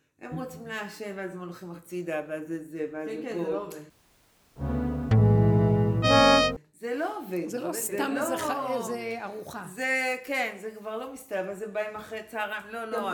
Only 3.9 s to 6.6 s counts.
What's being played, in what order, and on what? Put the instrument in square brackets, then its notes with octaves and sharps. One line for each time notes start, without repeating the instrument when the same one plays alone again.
[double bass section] D2 C#3 B3
[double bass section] B1 E3 [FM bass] A2 [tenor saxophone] G#3
[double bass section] F1 A#3 C4 [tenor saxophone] C#4 [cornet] D#5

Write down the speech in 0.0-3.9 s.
הם רוצים לעשן, ואז הם הולכים הצידה, ואז זה זה, ואז כן, זה כן, פה.